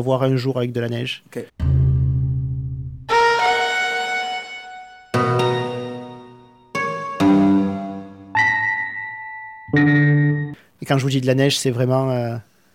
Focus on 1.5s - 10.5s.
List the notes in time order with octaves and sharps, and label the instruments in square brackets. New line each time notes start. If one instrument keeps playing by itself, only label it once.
[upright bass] D#1 C3
[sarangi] A#4
F#5
[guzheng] B2
A#5
C#5
G2
[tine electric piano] A5 A#6 B6
D3 A#6